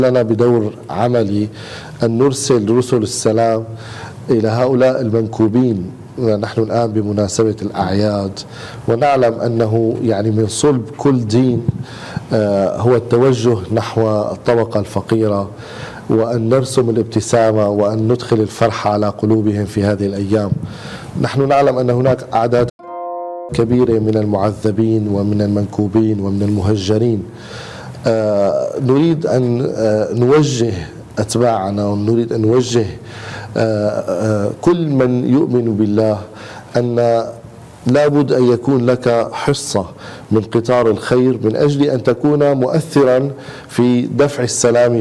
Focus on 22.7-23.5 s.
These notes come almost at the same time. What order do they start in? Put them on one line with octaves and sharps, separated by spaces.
F4 C5 D#4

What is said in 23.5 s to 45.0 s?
كبيرة من المعذبين ومن المنكوبين ومن المهجرين. آه، نريد أن آه، نوجه أتباعنا ونريد أن نوجه آه، آه، كل من يؤمن بالله أن لابد أن يكون لك حصة من قطار الخير من أجل أن تكون مؤثرا في دفع السلام